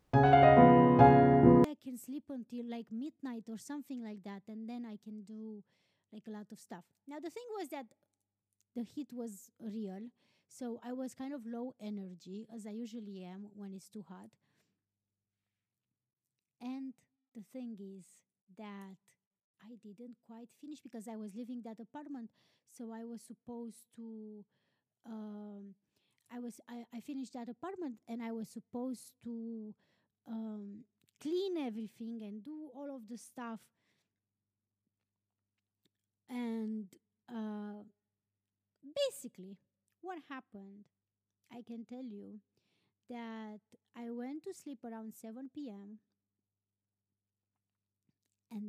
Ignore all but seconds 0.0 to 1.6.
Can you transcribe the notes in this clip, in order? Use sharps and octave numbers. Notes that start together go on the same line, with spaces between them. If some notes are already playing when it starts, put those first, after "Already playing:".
C#3 G#5
F#5
F5
D#5 F#5
F3 B3 F4
C#3 F5 G#5
F3 B3 F4